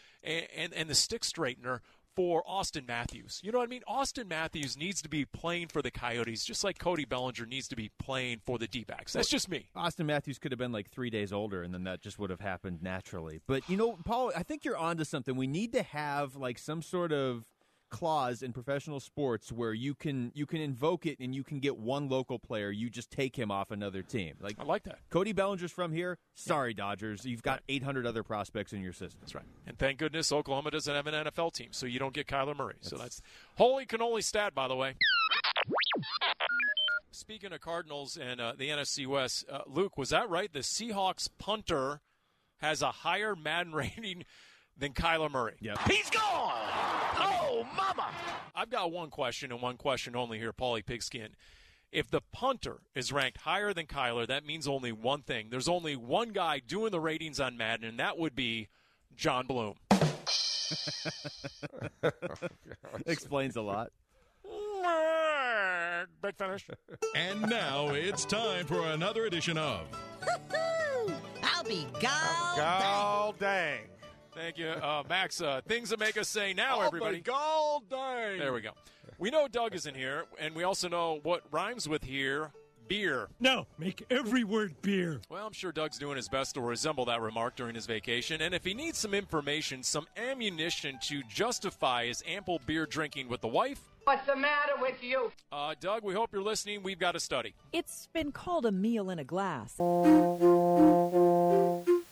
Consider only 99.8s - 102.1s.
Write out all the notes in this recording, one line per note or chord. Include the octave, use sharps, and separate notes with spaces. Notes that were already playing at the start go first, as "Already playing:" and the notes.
Already playing: F3
D#4
F3 F4
D#4
F3 F4
G4
F4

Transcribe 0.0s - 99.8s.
and and, and the stick straightener. For Auston Matthews. You know what I mean? Auston Matthews needs to be playing for the Coyotes, just like Cody Bellinger needs to be playing for the D backs. That's just me. Auston Matthews could have been like three days older, and then that just would have happened naturally. But you know, Paul, I think you're onto something. We need to have like some sort of clause in professional sports where you can you can invoke it and you can get one local player you just take him off another team like I like that. cody bellinger's from here sorry dodgers you've got 800 other prospects in your system That's right. And thank goodness Oklahoma doesn't have an NFL team, so you don't get Kyler Murray. so that's holy cannoli stat, by the way. Speaking of Cardinals and uh, the NFC West, uh, Luke, was that right? The Seahawks punter has a higher Madden rating than Kyler Murray. Yep. He's gone! Oh, mama! I've got one question and one question only here, Paulie Pigskin. If the punter is ranked higher than Kyler, that means only one thing. There's only one guy doing the ratings on Madden, and that would be John Bloom. explains a lot Big finish. And now it's time for another edition of I'll be gone. God dang. Thank you, uh, Max. Uh, things that make us say now, Oh, everybody. God dang. There we go. We know Doug is in here, and we also know what rhymes with here beer. No, make every word beer. Well, I'm sure Doug's doing his best to resemble that remark during his vacation. And if he needs some information, some ammunition to justify his ample beer drinking with the wife, What's the matter with you? uh, Doug, we hope you're listening. We've got a study. It's been called a meal in a glass,